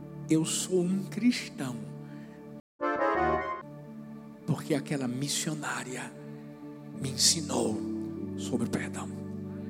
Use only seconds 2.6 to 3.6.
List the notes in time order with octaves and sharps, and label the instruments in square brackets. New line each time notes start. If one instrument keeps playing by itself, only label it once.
[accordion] D4 F4 A4 C5 D5
E4 G#4 C5 C#5 D#5
D#2 F4 F#4 D#5 F#5
C6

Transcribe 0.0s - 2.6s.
eu sou um cristão,